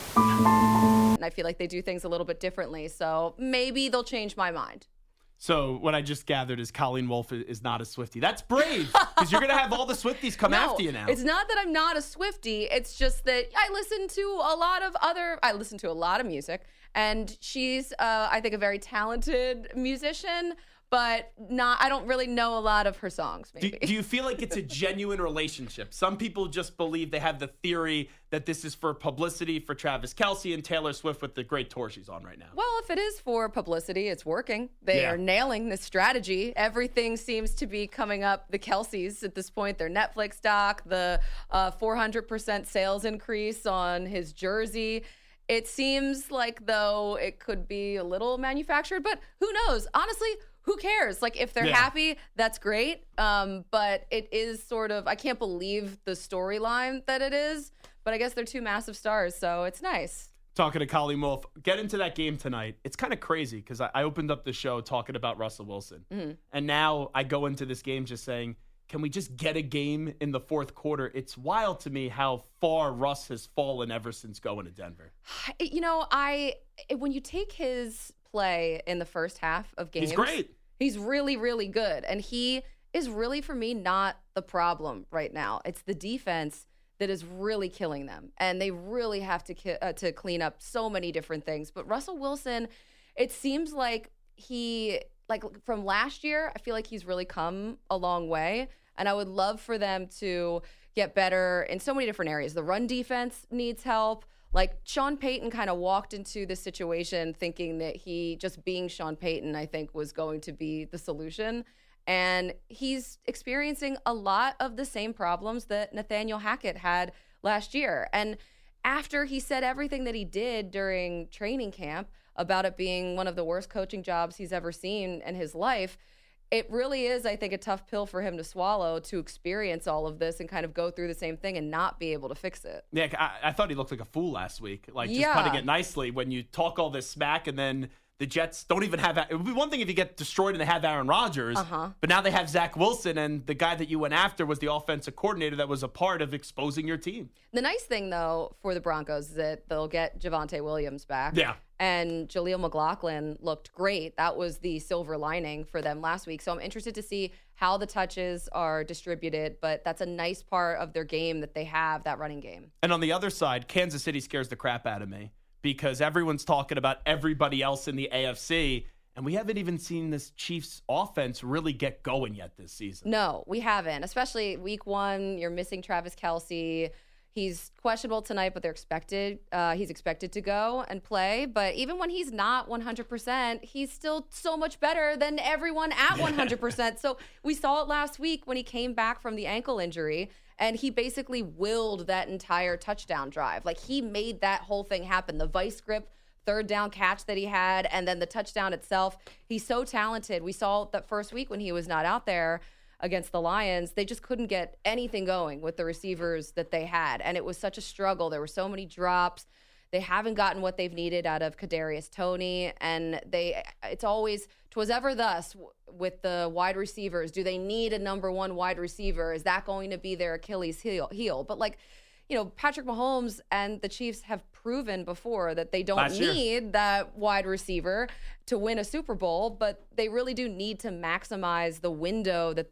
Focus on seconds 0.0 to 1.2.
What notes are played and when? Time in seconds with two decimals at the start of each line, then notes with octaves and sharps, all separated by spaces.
0.16 A2 B5 D6
0.38 A2
0.45 A5 C6
0.60 A2
0.75 A5
0.82 A2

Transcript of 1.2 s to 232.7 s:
and I feel like they do things a little bit differently. So maybe they'll change my mind. So what I just gathered is Colleen Wolfe i- is not a Swifty. That's brave because you're going to have all the Swifties come after you now. It's not that I'm not a Swifty. It's just that I listen to a lot of other. I listen to a lot of music, and she's, uh, I think, a very talented musician. But not. I don't really know a lot of her songs. Do, Maybe. do you feel like it's a genuine relationship? Some people just believe they have the theory that this is for publicity for Travis Kelce and Taylor Swift with the great tour she's on right now. Well, if it is for publicity, it's working. They Yeah. are nailing this strategy. Everything seems to be coming up the Kelces at this point. Their Netflix doc, the uh, 400% sales increase on his jersey. It seems like though it could be a little manufactured, but who knows? Honestly, who cares? Like if they're Yeah. happy, that's great. Um, but it is sort of I can't believe the storyline that it is. But I guess they're two massive stars, so it's nice. Talking to Colleen Wolfe, get into that game tonight. It's kind of crazy because I, I opened up the show talking about Russell Wilson. Mm-hmm. And now I go into this game just saying, can we just get a game in the fourth quarter? It's wild to me how far Russ has fallen ever since going to Denver. You know, I when you take his play in the first half of games, He's great. He's really, really good, and he is really for me not the problem right now. It's the defense that is really killing them, and they really have to ki- uh, to clean up so many different things. But Russell Wilson, it seems like he like from last year. I feel like he's really come a long way, and I would love for them to get better in so many different areas. The run defense needs help. Like Sean Payton kind of walked into this situation thinking that he just being Sean Payton, I think, was going to be the solution. And he's experiencing a lot of the same problems that Nathaniel Hackett had last year. And after he said everything that he did during training camp about it being one of the worst coaching jobs he's ever seen in his life, it really is, I think, a tough pill for him to swallow to experience all of this and kind of go through the same thing and not be able to fix it. Yeah, I, I thought he looked like a fool last week. Like just Yeah. putting it nicely when you talk all this smack and then the Jets don't even have. It would be one thing if you get destroyed and they have Aaron Rodgers, Uh-huh. but now they have Zach Wilson, and the guy that you went after was the offensive coordinator that was a part of exposing your team. The nice thing, though, for the Broncos is that they'll get Javonte Williams back. Yeah. And Jaleel McLaughlin looked great. That was the silver lining for them last week. So I'm interested to see how the touches are distributed, but that's a nice part of their game that they have, that running game. And on the other side, Kansas City scares the crap out of me because everyone's talking about everybody else in the AFC, and we haven't even seen this Chiefs offense really get going yet this season. No, we haven't. Especially week one, you're missing Travis Kelce. He's questionable tonight, but they're expected. Uh, he's expected to go and play. But even when he's not 100%, he's still so much better than everyone at 100%. so we saw it last week when he came back from the ankle injury and he basically willed that entire touchdown drive. Like he made that whole thing happen. The vice grip third down catch that he had and then the touchdown itself. He's so talented. We saw that first week when he was not out there against the Lions, they just couldn't get anything going with the receivers that they had. And it was such a struggle. There were so many drops. They haven't gotten what they've needed out of Kadarius Toney, and they. It's always twas ever thus with the wide receivers. Do they need a number one wide receiver? Is that going to be their Achilles heel? heel? But like you know, Patrick Mahomes and the Chiefs have proven before that they don't Last year. need that wide receiver to win a Super Bowl, but they really do need to maximize the window that